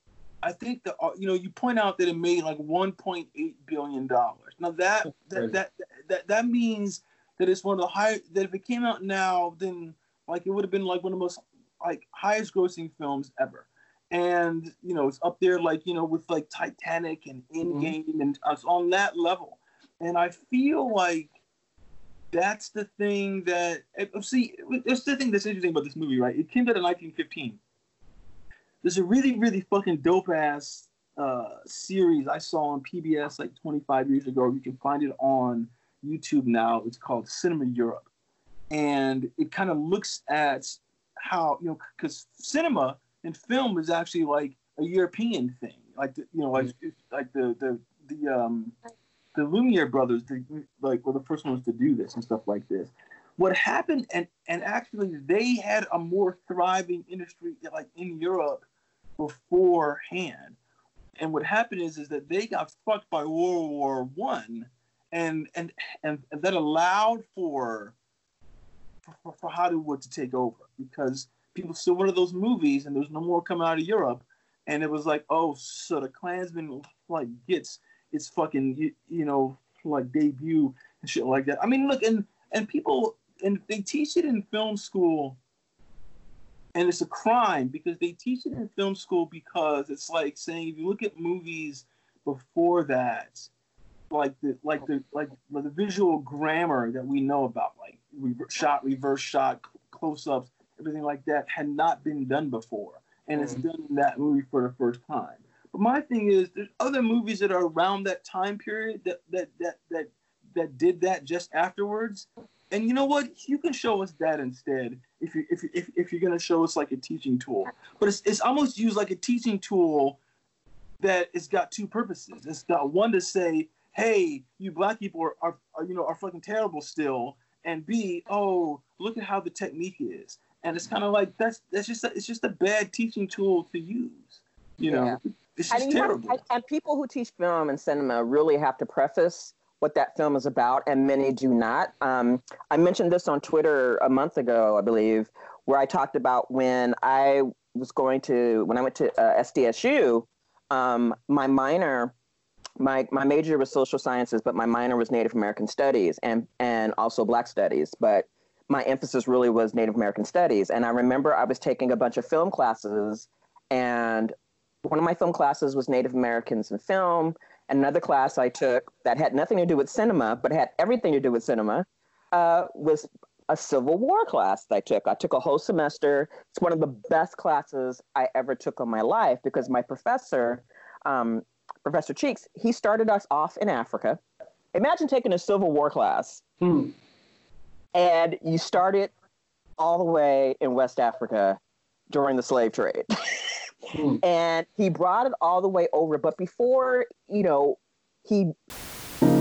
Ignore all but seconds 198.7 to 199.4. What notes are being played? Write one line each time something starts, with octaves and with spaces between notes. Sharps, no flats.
C#3 F3 A#3 D#4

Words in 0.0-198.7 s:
I think that uh, you know you point out that it made like 1.8 billion dollars. Now that that, that that that means that it's one of the high that if it came out now, then like it would have been like one of the most like highest grossing films ever. And you know it's up there like you know with like Titanic and Endgame and it's on that level. And I feel like that's the thing that uh, see. That's the thing that's interesting about this movie, right? It came out in 1915. There's a really, really fucking dope ass uh, series I saw on PBS like 25 years ago. You can find it on YouTube now. It's called Cinema Europe, and it kind of looks at how you know because cinema and film is actually like a European thing, like the, you know, like like the the the um the Lumiere brothers, the, like, were the first ones to do this and stuff like this. What happened, and and actually, they had a more thriving industry, like in Europe, beforehand. And what happened is, is that they got fucked by World War One, and and and that allowed for, for for Hollywood to take over because people still wanted those movies, and there's no more coming out of Europe, and it was like, oh, so the Klansman like gets its fucking you, you know like debut and shit like that. I mean, look, and and people and they teach it in film school, and it's a crime because they teach it in film school because it's like saying if you look at movies before that, like the like the like the visual grammar that we know about, like rever- shot, reverse shot, close ups, everything like that, had not been done before, and it's mm-hmm. done in that movie for the first time. But my thing is, there's other movies that are around that time period that that that that that did that just afterwards. And you know what? You can show us that instead if you if you, if, if you're gonna show us like a teaching tool. But it's it's almost used like a teaching tool that it's got two purposes. It's got one to say, hey, you black people are, are, are you know are fucking terrible still, and B, oh, look at how the technique is. And it's kind of like that's that's just a, it's just a bad teaching tool to use. You know, Yeah. it's And, just have- terrible. and- and people who teach film and cinema really have to preface what that film is about, and many do not. Um, I mentioned this on Twitter a month ago, I believe, where I talked about when I was going to when I went to uh, SDSU. Um, my minor, my my major was social sciences, but my minor was Native American studies and and also Black studies, but my emphasis really was Native American studies. And I remember I was taking a bunch of film classes, and one of my film classes was Native Americans in film. Another class I took that had nothing to do with cinema, but had everything to do with cinema, uh, was a Civil War class that I took. I took a whole semester. It's one of the best classes I ever took in my life because my professor, um, Professor Cheeks, he started us off in Africa Imagine taking a Civil War class Hmm. and you started all the way in West Africa during the slave trade. Hmm. and he brought it all the way over. But before, you know, he